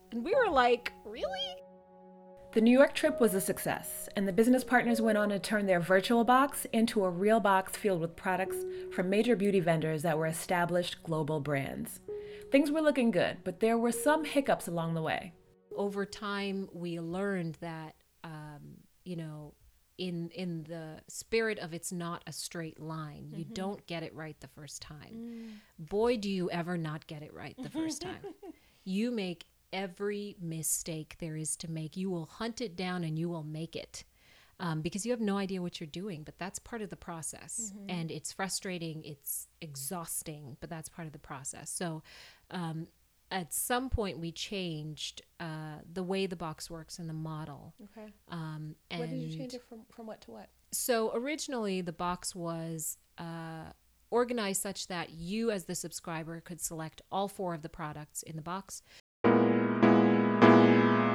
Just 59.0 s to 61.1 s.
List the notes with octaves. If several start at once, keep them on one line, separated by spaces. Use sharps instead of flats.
A#2 G#3 B3 E4 A#4
A#2 G#3 B3 E4
A#2 G#3 B3 E4